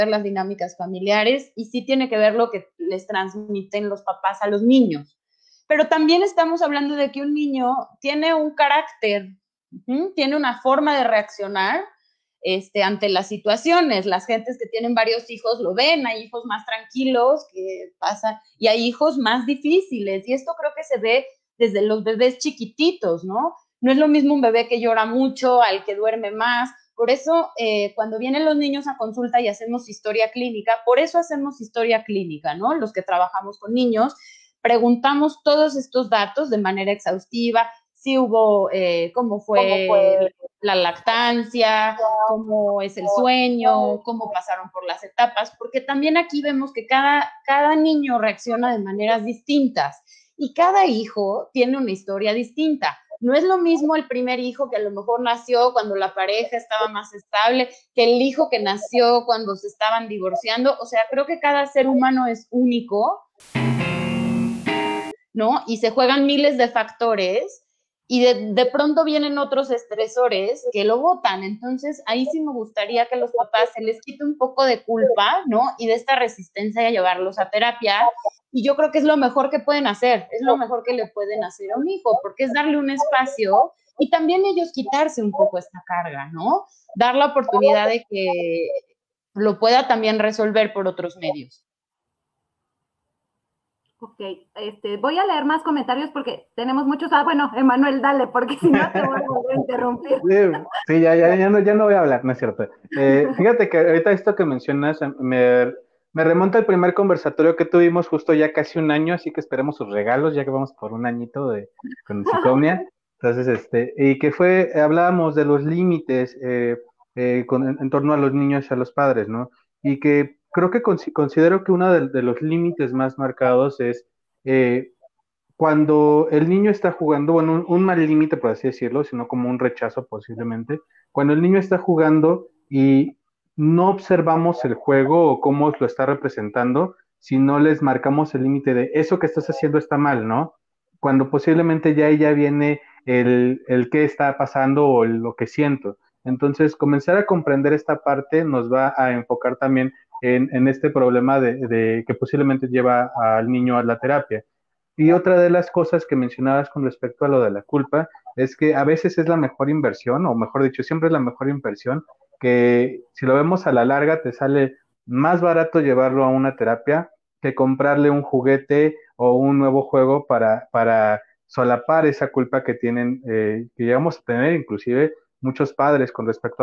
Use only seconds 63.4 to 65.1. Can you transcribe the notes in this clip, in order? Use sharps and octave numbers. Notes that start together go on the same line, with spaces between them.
C3 A#3 D#4 E4 G4 G#4
D#2 A#2 F#3 F4 C5
D#4 G#4 E5 G5 A#5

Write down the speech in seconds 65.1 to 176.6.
¿no? Y se juegan miles de factores y de, pronto vienen otros estresores que lo botan. Entonces, ahí sí me gustaría que los papás se les quite un poco de culpa, ¿no? Y de esta resistencia a llevarlos a terapia. Y yo creo que es lo mejor que pueden hacer, es lo mejor que le pueden hacer a un hijo, porque es darle un espacio y también ellos quitarse un poco esta carga, ¿no? Dar la oportunidad de que lo pueda también resolver por otros medios. Ok, este, voy a leer más comentarios porque tenemos muchos. Ah, bueno, Emanuel, dale, porque si no te voy a interrumpir. Sí, ya, ya, ya, no, ya no voy a hablar, no es cierto. Eh, fíjate que ahorita esto que mencionas me, me, remonta al primer conversatorio que tuvimos justo ya casi un año, así que esperemos sus regalos, ya que vamos por un añito de, con Psicomnia. Entonces, este, y que fue, hablábamos de los límites eh, eh, con, en, torno a los niños y a los padres, ¿no? Y que creo que considero que uno de, los límites más marcados es eh, cuando el niño está jugando, bueno, un, mal límite, por así decirlo, sino como un rechazo posiblemente, cuando el niño está jugando y no observamos el juego o cómo lo está representando, si no les marcamos el límite de eso que estás haciendo está mal, ¿no? Cuando posiblemente ya ya viene el qué está pasando o lo que siento. Entonces, comenzar a comprender esta parte nos va a enfocar también en, este problema de, que posiblemente lleva al niño a la terapia. Y otra de las cosas que mencionabas con respecto a lo de la culpa es que a veces es la mejor inversión, o mejor dicho, siempre es la mejor inversión, que si lo vemos a la larga te sale más barato llevarlo a una terapia que comprarle un juguete o un nuevo juego para, para solapar esa culpa que tienen, eh, que llegamos a tener inclusive muchos padres con respecto